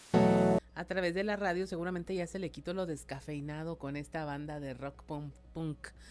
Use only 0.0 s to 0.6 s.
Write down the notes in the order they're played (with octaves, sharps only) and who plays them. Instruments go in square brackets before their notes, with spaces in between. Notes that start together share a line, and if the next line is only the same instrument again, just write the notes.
[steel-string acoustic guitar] E2 B2 F#3 A3 F#5